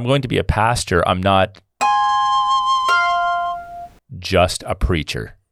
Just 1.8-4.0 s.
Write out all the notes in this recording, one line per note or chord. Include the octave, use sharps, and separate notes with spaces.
G#5 C6
F5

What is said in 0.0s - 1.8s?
going to be a pastor, I'm not